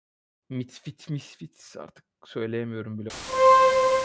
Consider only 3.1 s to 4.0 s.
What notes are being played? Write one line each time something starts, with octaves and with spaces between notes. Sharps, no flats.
C5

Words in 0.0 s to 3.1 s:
Misfit Misfits artık söyleyemiyorum bile.